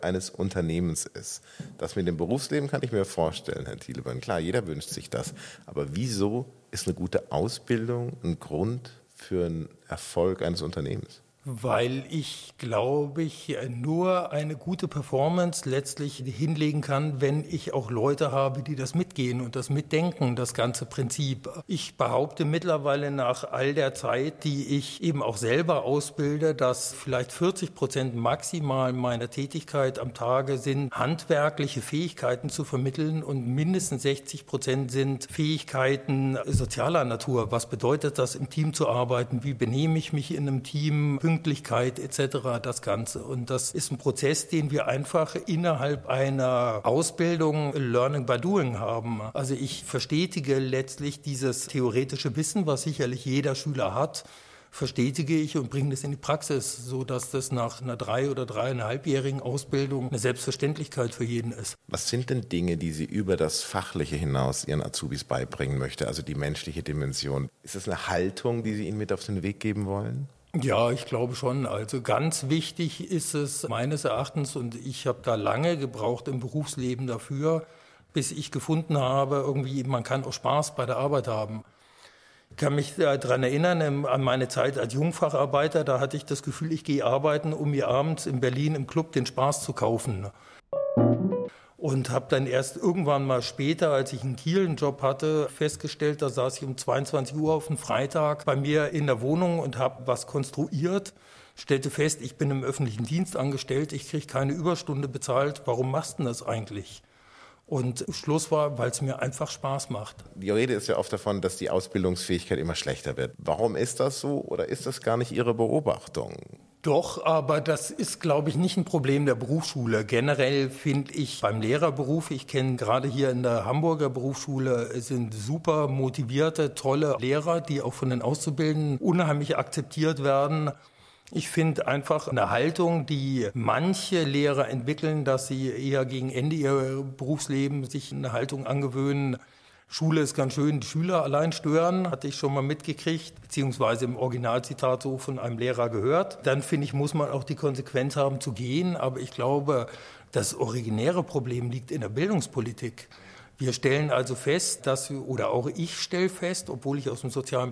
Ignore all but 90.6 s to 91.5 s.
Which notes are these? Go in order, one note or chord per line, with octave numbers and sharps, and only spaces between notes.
C#5 D5
A#2 B3 C#4 E4 F#4 D5
F#3 G3
B4